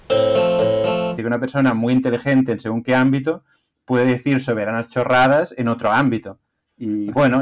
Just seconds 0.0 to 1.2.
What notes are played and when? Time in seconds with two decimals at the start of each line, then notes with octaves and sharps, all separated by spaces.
0.10 A2 C4 C5
0.35 F3 A3
0.59 A2
0.84 F3 A3